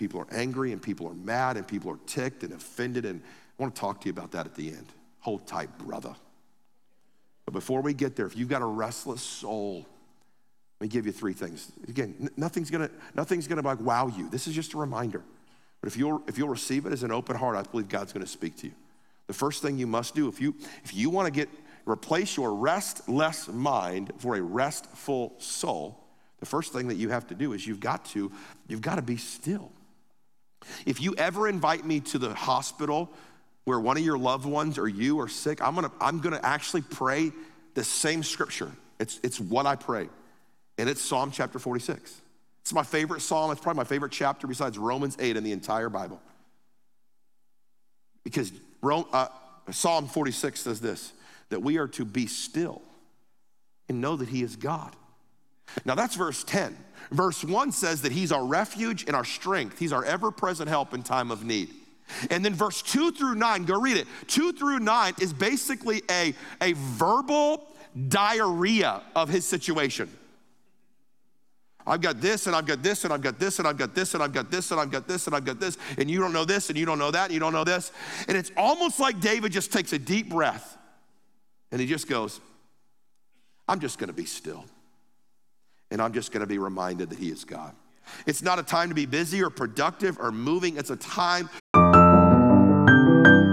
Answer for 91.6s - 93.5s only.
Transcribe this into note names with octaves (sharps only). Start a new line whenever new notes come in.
F2 D6
F2 E6
C2
B2
G2
D3
C3 G6
E3
G2 G6